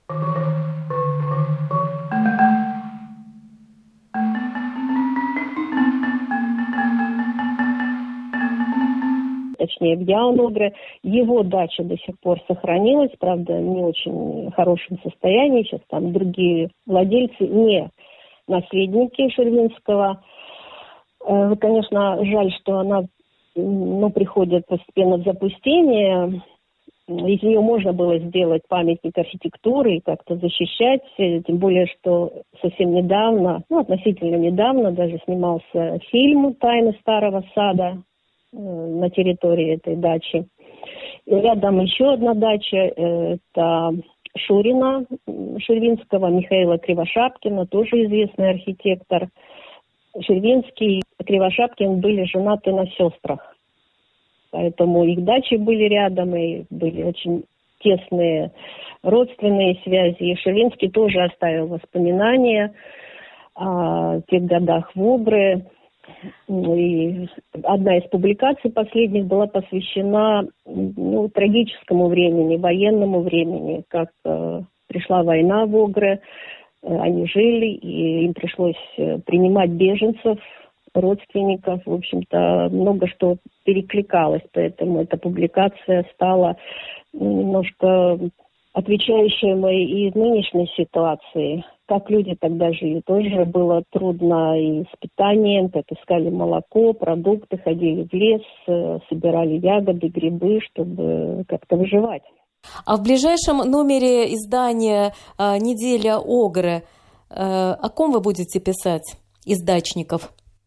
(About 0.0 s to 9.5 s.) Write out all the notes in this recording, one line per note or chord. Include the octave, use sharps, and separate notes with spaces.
D#3
E3
D#3
D3
D3
D#3
E3
A3
G#3
A3
A3
B3
B3
C4
C4
C#4
C#4
D4
D#4
C4
B3
B3
A#3
B3
B3
A#3
A#3
B3
B3
B3
B3
B3
A#3
B3
C4
B3
C4